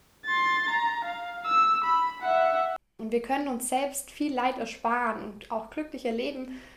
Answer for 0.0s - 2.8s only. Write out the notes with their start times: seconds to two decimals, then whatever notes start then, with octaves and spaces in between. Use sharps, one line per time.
0.26 C6 A6
0.70 A#5
1.04 F5
1.46 E6
1.84 B5
2.22 E5 F#5